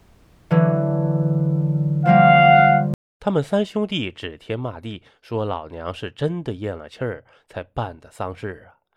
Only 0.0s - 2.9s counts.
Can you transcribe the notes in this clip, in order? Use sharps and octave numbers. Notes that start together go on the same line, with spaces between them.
D3 E3 F#3
F3 G3 A#3 F5 F#5